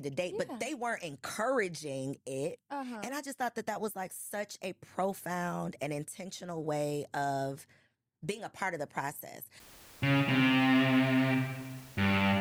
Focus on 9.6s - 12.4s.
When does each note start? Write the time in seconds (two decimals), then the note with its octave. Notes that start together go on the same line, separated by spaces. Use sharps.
10.03 C#3
10.28 C3
11.98 G2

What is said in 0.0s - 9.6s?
me to date, Yeah. but they weren't encouraging it. Uh-huh. And I just thought that that was like such a profound and intentional way of being a part of the process.